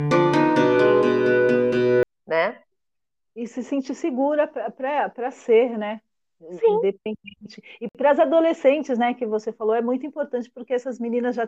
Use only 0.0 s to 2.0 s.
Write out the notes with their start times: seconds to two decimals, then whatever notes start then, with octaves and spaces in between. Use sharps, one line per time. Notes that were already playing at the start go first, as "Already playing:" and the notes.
Already playing: D3
0.11 F3 D4
0.33 B3 D#4
0.56 B2 D4
0.79 G#3
1.03 B2
1.26 B3
1.49 B3
1.72 B2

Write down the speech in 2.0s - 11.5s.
né? E se sentir segura para ser, né? Sim. Independente. E para as adolescentes, né, que você falou, é muito importante porque essas meninas já